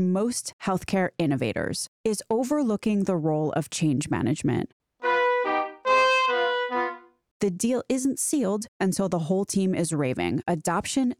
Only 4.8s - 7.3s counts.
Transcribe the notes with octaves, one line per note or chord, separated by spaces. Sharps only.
B3 F4 B4
B3 D#4 G4
G#3 C4 G4 C5
B3 F4 B4
B3
F4